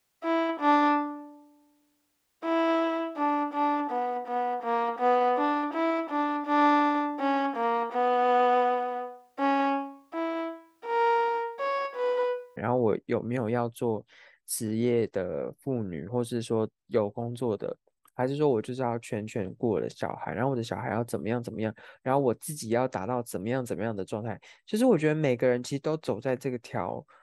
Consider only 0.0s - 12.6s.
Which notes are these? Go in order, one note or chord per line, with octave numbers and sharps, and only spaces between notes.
E4
D4
E4
D4
D4
B3
B3
A#3
B3
D4
E4
D4
D4
C#4
A#3
B3
C#4
E4
A#4
C#5
B4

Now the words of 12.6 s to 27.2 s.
然后我有没有要做职业的妇女，或是说有工作的，还是说我就是要全权顾我的小孩？然后我的小孩要怎么样怎么样？然后我自己要达到怎么样怎么样的状态？其实我觉得每个人其实都走在这个条